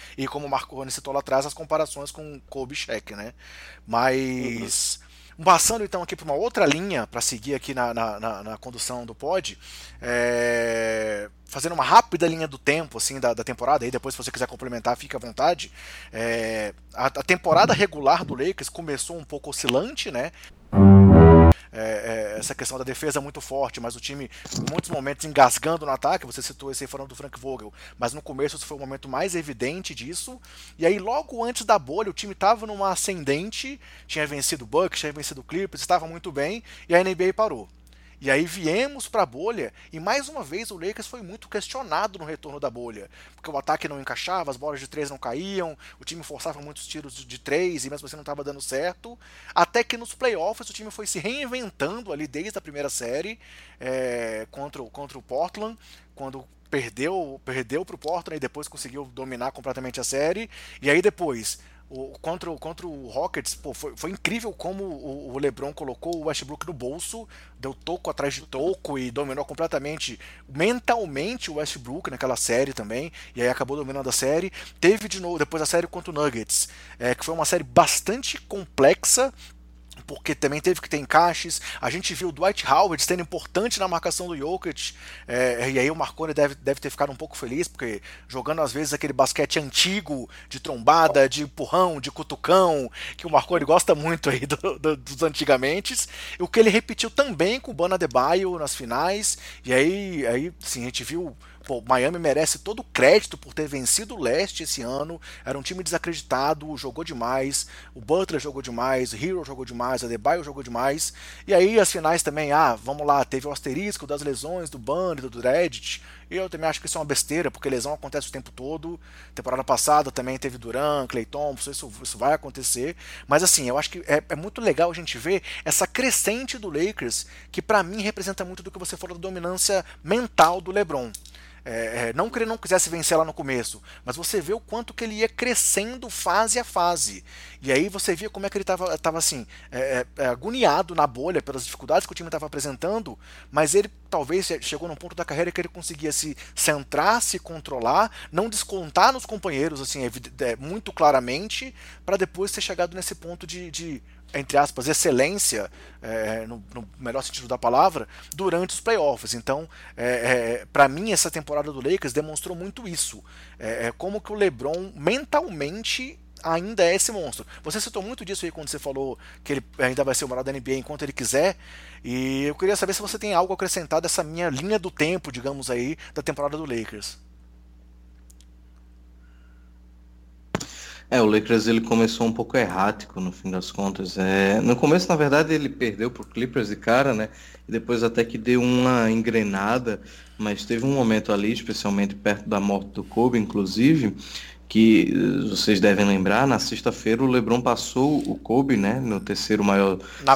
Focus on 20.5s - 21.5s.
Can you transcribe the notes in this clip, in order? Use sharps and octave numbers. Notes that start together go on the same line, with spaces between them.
G2
E2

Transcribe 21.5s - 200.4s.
É, é, essa questão da defesa muito forte, mas o time em muitos momentos engasgando no ataque. Você citou esse aí falando do Frank Vogel, mas no começo esse foi o momento mais evidente disso. E aí logo antes da bolha o time estava numa ascendente, tinha vencido o Bucks, tinha vencido o Clippers, estava muito bem e a NBA parou. E aí viemos para a bolha e mais uma vez o Lakers foi muito questionado no retorno da bolha, porque o ataque não encaixava, as bolas de três não caíam, o time forçava muitos tiros de três e mesmo assim não estava dando certo. Até que nos playoffs o time foi se reinventando ali desde a primeira série é, contra, contra o Portland, quando perdeu perdeu para o Portland e depois conseguiu dominar completamente a série. E aí depois o, contra, contra o Rockets, pô, foi, foi incrível como o, o, LeBron colocou o Westbrook no bolso, deu toco atrás de toco e dominou completamente, mentalmente, o Westbrook naquela série também, e aí acabou dominando a série. Teve de novo, depois a série contra o Nuggets, é, que foi uma série bastante complexa, porque também teve que ter encaixes. A gente viu o Dwight Howard sendo importante na marcação do Jokic, é, e aí o Marconi deve, deve ter ficado um pouco feliz, porque jogando às vezes aquele basquete antigo, de trombada, de empurrão, de cutucão, que o Marconi gosta muito aí do, do, dos antigamente, o que ele repetiu também com o Bana Debaio nas finais, e aí, aí sim, a gente viu Pô, Miami merece todo o crédito por ter vencido o leste esse ano. Era um time desacreditado, jogou demais. O Butler jogou demais, o Hero jogou demais, a Debaio jogou demais. E aí as finais também, ah, vamos lá, teve o asterisco das lesões do Bunny, do Reddit. E eu também acho que isso é uma besteira, porque lesão acontece o tempo todo. Temporada passada também teve Duran, Clay Thompson, isso, isso vai acontecer. Mas assim, eu acho que é, é muito legal a gente ver essa crescente do Lakers, que para mim representa muito do que você falou da dominância mental do LeBron. É, é, não que ele não quisesse vencer lá no começo, mas você vê o quanto que ele ia crescendo fase a fase. E aí você via como é que ele estava assim, é, é, é, agoniado na bolha pelas dificuldades que o time estava apresentando, mas ele talvez chegou num ponto da carreira que ele conseguia se centrar, se controlar, não descontar nos companheiros assim é, muito claramente, para depois ter chegado nesse ponto de, de entre aspas, excelência, é, no, no, melhor sentido da palavra, durante os playoffs. Então, é, é, para mim, essa temporada do Lakers demonstrou muito isso. É, é como que o LeBron mentalmente ainda é esse monstro. Você citou muito disso aí quando você falou que ele ainda vai ser o melhor da NBA enquanto ele quiser. E eu queria saber se você tem algo a acrescentar dessa minha linha do tempo, digamos aí, da temporada do Lakers. É, o Lakers ele começou um pouco errático no fim das contas. É, no começo, na verdade, ele perdeu pro Clippers de cara, né? E depois até que deu uma engrenada, mas teve um momento ali, especialmente perto da morte do Kobe, inclusive, que vocês devem lembrar, na sexta-feira o LeBron passou o Kobe, né, no terceiro maior na